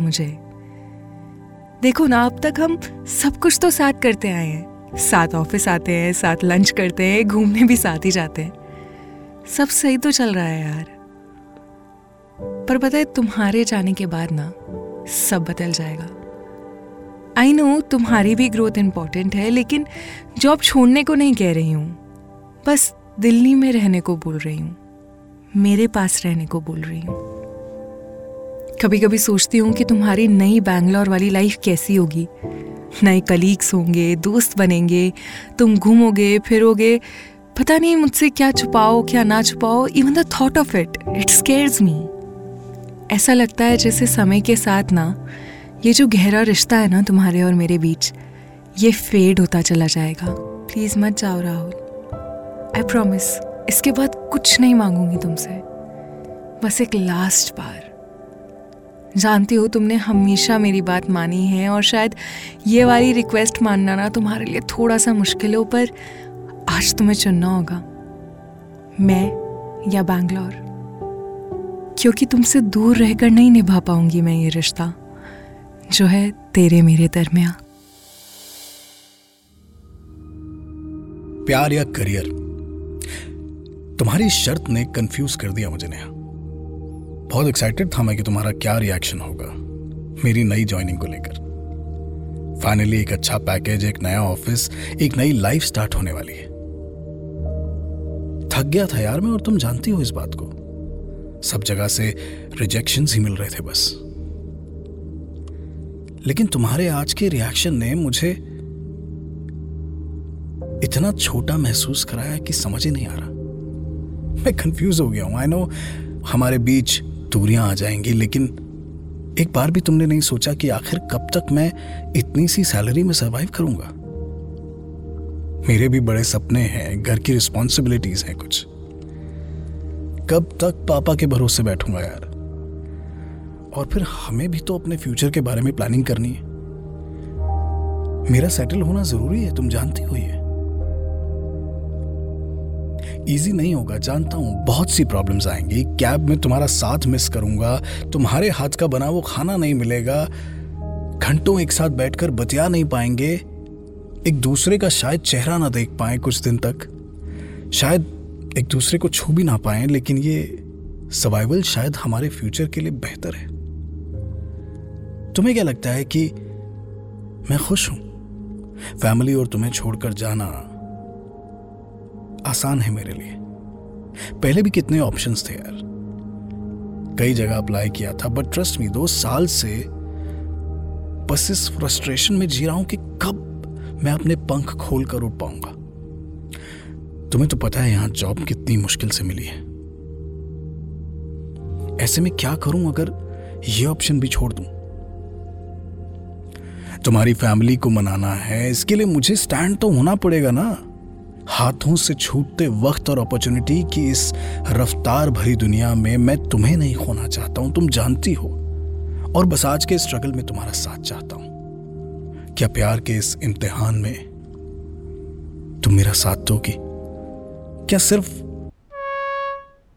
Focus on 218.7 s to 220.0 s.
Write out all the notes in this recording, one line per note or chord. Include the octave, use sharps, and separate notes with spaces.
C#5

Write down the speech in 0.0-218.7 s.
मुझे। देखो ना, अब तक हम सब कुछ तो साथ करते आए हैं। साथ ऑफ़िस आते हैं, साथ लंच करते हैं, घूमने भी साथ ही जाते हैं। सब सही तो चल रहा है यार। पर पता है, तुम्हारे जाने के बाद ना सब बदल जाएगा। आई नो तुम्हारी भी ग्रोथ इंपॉर्टेंट है, लेकिन जॉब छोड़ने को नहीं कह रही हूँ, बस दिल्ली में रहने को बोल रही हूँ, मेरे पास रहने को बोल रही हूँ। कभी कभी सोचती हूँ कि तुम्हारी नई बैंगलोर वाली लाइफ कैसी होगी। नए कलीग्स होंगे, दोस्त बनेंगे, तुम घूमोगे, फिरोगे, पता नहीं मुझसे क्या छुपाओ, क्या ना छुपाओ even the thought of it it scares me ऐसा लगता है जैसे समय के साथ ना ये जो गहरा रिश्ता है ना तुम्हारे और मेरे बीच, ये फेड होता चला जाएगा। प्लीज़ मत जाओ राहुल। आई प्रॉमिस इसके बाद कुछ नहीं मांगूँगी तुमसे। बस एक लास्ट बार। जानती हो तुमने हमेशा मेरी बात मानी है और शायद ये वाली रिक्वेस्ट मानना ना तुम्हारे लिए थोड़ा सा मुश्किल हो, पर आज तुम्हें चुनना होगा। मैं या बैंगलोर। क्योंकि तुमसे दूर रहकर नहीं निभा पाऊँगी मैं ये रिश्ता। जो है तेरे मेरे दरमिया प्यार या करियर? तुम्हारी शर्त ने कंफ्यूज कर दिया मुझे नेहा। बहुत एक्साइटेड था मैं कि तुम्हारा क्या रिएक्शन होगा, मेरी नई ज्वाइनिंग को लेकर। फाइनली एक अच्छा पैकेज एक नया ऑफ़िस एक नई लाइफ स्टार्ट होने वाली है। थक गया था यार मैं और तुम जानती हो इस बात को। सब जगह से रिजेक्शन ही मिल रहे थे बस। लेकिन तुम्हारे आज के रिएक्शन ने मुझे इतना छोटा महसूस कराया कि समझ ही नहीं आ रहा। मैं कंफ्यूज हो गया हूँ आई नो हमारे बीच दूरियाँ आ जाएँगी, लेकिन एक बार भी तुमने नहीं सोचा कि आखिर कब तक मैं इतनी सी सैलरी में सरवाइव करूँगा? मेरे भी बड़े सपने हैं, घर की रिस्पॉन्सिबिलिटीज हैं कुछ। कब तक पापा के भरोसे बैठूँगा यार? और फिर हमें भी तो अपने फ्यूचर के बारे में प्लानिंग करनी है। मेरा सेटल होना ज़रूरी है, तुम जानती हो ये। इजी नहीं होगा, जानता हूँ, बहुत सी प्रॉब्लम्स आएँगी। कैब में तुम्हारा साथ मिस करूँगा, तुम्हारे हाथ का बना वो खाना नहीं मिलेगा। घंटों एक साथ बैठकर बतिया नहीं पाएँगे। एक दूसरे का शायद चेहरा ना देख पाए कुछ दिन तक। शायद एक दूसरे को छू भी ना पाए, लेकिन ये सर्वाइवल शायद हमारे फ्यूचर के लिए बेहतर है। तुम्हें क्या लगता है कि मैं खुश हूँ? फैमिली और तुम्हें छोड़कर जाना आसान है मेरे लिए। पहले भी कितने ऑप्शंस थे यार। कई जगह अप्लाई किया था बट ट्रस्ट मी दो साल से बस इस फ्रस्ट्रेशन में जी रहा हूँ कि कब मैं अपने पंख खोल कर उठ पाऊँगा। तुम्हें तो पता है यहाँ जॉब कितनी मुश्किल से मिली है। ऐसे में क्या करूँ अगर यह ऑप्शन भी छोड़ दूँ? तुम्हारी फैमिली को मनाना है, इसके लिए मुझे स्टैंड तो होना पड़ेगा ना। हाथों से छूटते वक्त और अपॉर्चुनिटी की इस रफ्तार भरी दुनिया में मैं तुम्हें नहीं खोना चाहता हूँ, तुम जानती हो। और बस आज के स्ट्रगल में तुम्हारा साथ चाहता हूँ। क्या प्यार के इस इम्तिहान में तुम मेरा साथ दोगी? क्या सिर्फ़